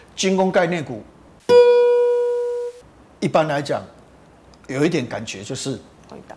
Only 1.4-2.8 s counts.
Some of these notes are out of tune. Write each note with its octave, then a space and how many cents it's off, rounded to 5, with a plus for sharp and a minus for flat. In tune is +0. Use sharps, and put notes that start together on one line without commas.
B4 -35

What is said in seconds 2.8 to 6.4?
一般来讲，有一点感觉就是